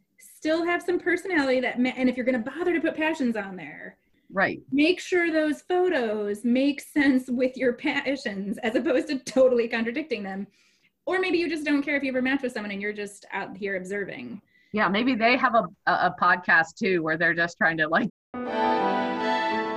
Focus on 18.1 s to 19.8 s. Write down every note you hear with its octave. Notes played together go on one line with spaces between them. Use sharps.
B3
A3 D4 E4 A4 G5
B3
G3 B3 E4 B4
E4 A4 E5 A5
A3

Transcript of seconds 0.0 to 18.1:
still have some personality that, ma- and if you're going to bother to put passions on there, right make sure those photos make sense with your passions as opposed to totally contradicting them. Or maybe you just don't care if you ever match with someone and you're just out here observing. Yeah, maybe they have a, a, a podcast too where they're just trying to like